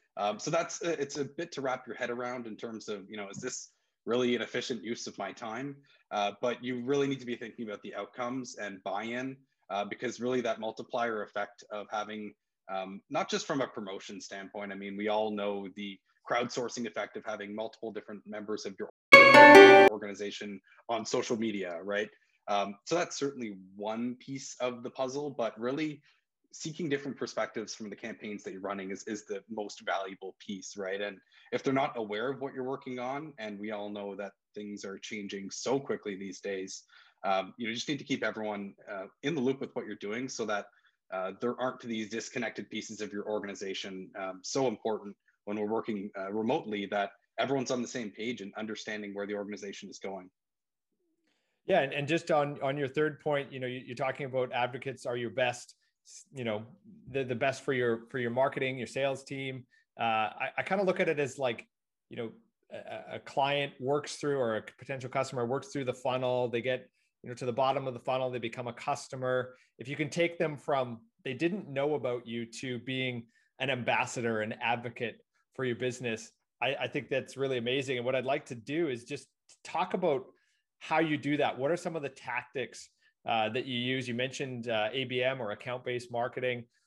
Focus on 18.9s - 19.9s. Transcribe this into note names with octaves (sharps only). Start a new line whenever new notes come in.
C#5
D4
G4